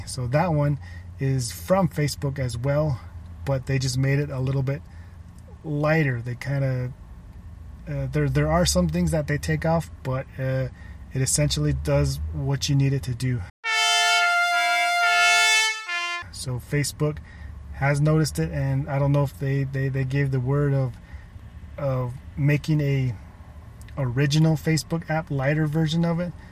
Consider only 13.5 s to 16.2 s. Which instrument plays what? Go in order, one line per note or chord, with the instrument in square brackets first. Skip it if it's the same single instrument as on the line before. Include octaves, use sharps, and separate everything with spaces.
[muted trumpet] A4 [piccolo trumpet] F5
[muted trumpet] E4
A4
F4